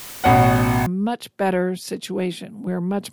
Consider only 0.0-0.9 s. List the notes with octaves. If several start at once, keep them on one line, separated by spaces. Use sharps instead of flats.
A1 B2 C#4 F#5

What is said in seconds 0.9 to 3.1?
much better situation. We're much